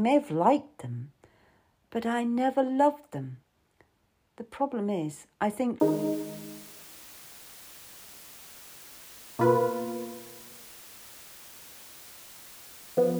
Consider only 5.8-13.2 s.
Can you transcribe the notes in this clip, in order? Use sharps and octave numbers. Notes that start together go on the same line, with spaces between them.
D#3 G#3 D#4
B2 A#3 F4 B4
F3 B3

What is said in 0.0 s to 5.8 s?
may have liked them, but I never loved them. The problem is, I think